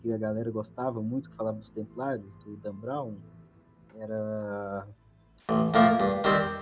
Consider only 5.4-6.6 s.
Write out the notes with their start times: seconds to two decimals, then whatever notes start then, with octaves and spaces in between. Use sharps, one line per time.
5.49 A1
5.74 A2 F3 A#3
6.00 G2
6.24 D#3 G3 C4